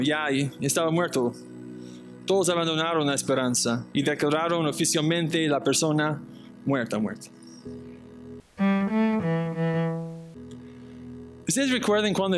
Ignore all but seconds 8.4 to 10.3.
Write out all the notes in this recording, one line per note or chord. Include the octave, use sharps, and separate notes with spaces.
G3
A3
E3
E3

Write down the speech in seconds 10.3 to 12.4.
¿Ustedes recuerdan cuando